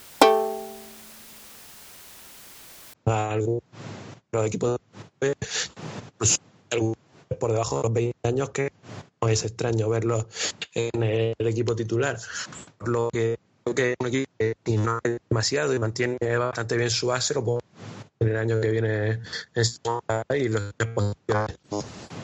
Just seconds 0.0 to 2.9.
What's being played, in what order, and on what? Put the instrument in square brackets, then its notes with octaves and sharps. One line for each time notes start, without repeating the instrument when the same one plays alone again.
[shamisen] A3 G4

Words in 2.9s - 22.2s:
algún los equipos de por debajo de los 20 años que no es extraño verlos en el equipo titular por lo que que un equipo que no demasiado y mantiene bastante bien su base lo puedo en el año que viene en y